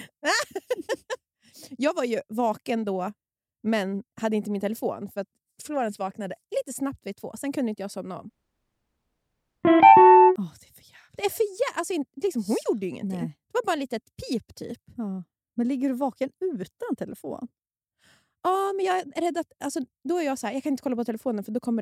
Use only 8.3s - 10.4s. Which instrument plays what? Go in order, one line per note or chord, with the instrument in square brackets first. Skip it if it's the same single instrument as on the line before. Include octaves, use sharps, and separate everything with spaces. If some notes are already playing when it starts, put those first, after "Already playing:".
[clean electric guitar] E4 F4
[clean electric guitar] G5 [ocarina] A5
[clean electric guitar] F#4